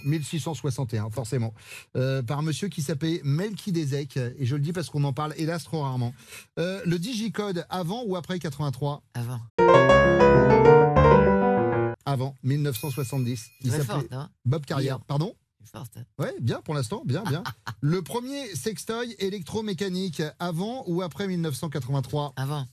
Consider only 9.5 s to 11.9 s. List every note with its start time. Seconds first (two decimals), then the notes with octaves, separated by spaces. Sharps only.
9.58 F3 A#4
9.68 C5
9.74 C3 C#5
9.89 C#2 C#5
10.04 F3
10.19 C#2 B4
10.35 C3
10.50 A#3 A4
10.65 D3 A#4
10.81 D3
10.96 D2 C5
11.04 A#4
11.11 G3 B4
11.26 G3
11.42 B3
11.57 A#2
11.72 A#2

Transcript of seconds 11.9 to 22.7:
Avant, 1970. Il s'appelait hein? Bob Carrière. Pardon? Forte. Ouais, bien pour l'instant, bien, bien. le premier sextoy électromécanique, avant ou après 1983 Avant.